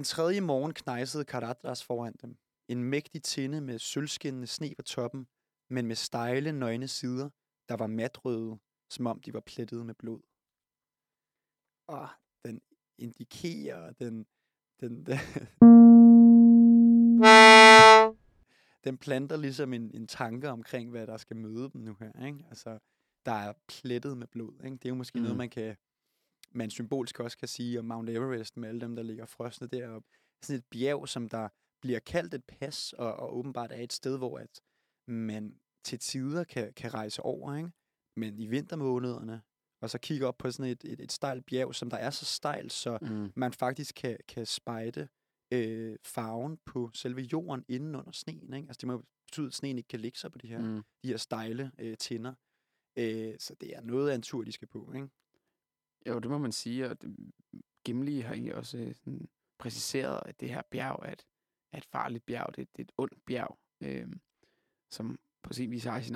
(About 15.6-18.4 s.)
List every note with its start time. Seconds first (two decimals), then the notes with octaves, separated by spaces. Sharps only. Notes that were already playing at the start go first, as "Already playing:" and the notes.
15.62 A#3
17.20 A3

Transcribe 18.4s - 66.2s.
den planter ligesom en, en tanke omkring, hvad der skal møde dem nu her. Ikke? Altså, der er plettet med blod. Ikke? Det er jo måske mm. noget, man kan man symbolsk også kan sige om Mount Everest med alle dem, der ligger frosne deroppe. Sådan et bjerg, som der bliver kaldt et pas, og, og åbenbart er et sted, hvor at man til tider kan, kan rejse over. Ikke? men i vintermånederne, og så kigge op på sådan et, et, et stejlt bjerg, som der er så stejlt, så mm. man faktisk kan, kan spejde øh, farven på selve jorden inden under sneen. Ikke? Altså det må betyde, at sneen ikke kan ligge sig på de her, mm. de her stejle øh, tinder. Øh, så det er noget af en tur, de skal på. Ikke? Jo, det må man sige, og Gimli har egentlig også øh, sådan, præciseret, at det her bjerg er et, er et farligt bjerg, det, det er et ondt bjerg, øh, som på sin vis har sin